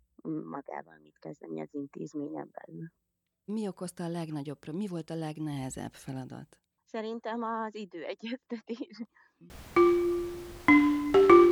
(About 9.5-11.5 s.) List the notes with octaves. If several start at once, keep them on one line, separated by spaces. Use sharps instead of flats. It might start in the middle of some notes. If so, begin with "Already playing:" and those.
F4
D4
G4
F4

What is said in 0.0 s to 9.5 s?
magával mit kezdeni az intézményen belül. Mi okozta a legnagyobb, mi volt a legnehezebb feladat? Szerintem az időegyeztetés. Mm-hmm.